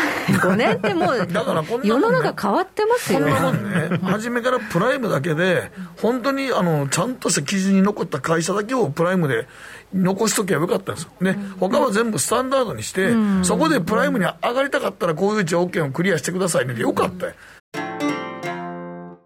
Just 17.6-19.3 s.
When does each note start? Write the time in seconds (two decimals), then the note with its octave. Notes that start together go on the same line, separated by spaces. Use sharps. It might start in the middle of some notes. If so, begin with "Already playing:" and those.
17.74 A2 F3 A3 D4
18.00 D4
18.08 G3 C4
18.43 F2 F3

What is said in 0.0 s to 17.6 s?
?5 年ってもう、だからこんな、ね、世の中変わってますよ。こんなもんね、初めからプライムだけで、本当にあのちゃんとした基準に残った会社だけをプライムで残しとけばよかったんですよ。ね、他は全部スタンダードにして、うん、そこでプライムに上がりたかったらこういう条件をクリアしてくださいねでよかったよ。